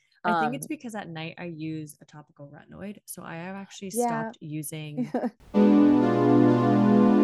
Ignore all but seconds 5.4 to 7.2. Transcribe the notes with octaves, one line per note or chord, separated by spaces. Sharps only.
B2 G#3 B3 D4
D4 F4
D4 F4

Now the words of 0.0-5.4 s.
I think it's Um, because at night I use a topical retinoid. So I have actually Yeah. stopped using